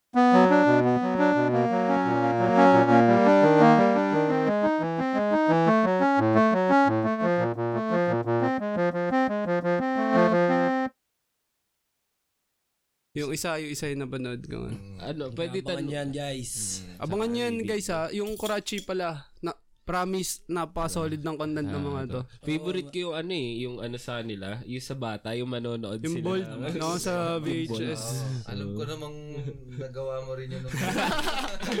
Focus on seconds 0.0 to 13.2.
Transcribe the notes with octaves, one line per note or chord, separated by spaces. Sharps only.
B3
F#3
D4
B2
B3
F#3
D4
B2
A#3
F#3
C#4
A#2
A#3
F#3
C#4
A#2
A#3
G3
D4
D#3
A#3
G3
D4
D#3
C4
G#3
D#4
E3
C4
G#3
D#4
E3
A3
F#3
C#4
A2
A3
F#3
C#4
A2
A3
F3
A#2
A#2
A3
F3
A#2
A#2
C4
G#3
F3
F3
C4
G#3
F3
F3
C4
A3
F3
F3
C4